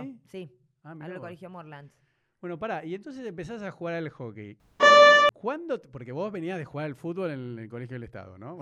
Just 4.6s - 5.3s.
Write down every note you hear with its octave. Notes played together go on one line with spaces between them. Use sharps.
D5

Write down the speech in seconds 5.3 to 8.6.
¿Cuándo? Porque vos venías de jugar al fútbol en el Colegio del Estado, ¿no?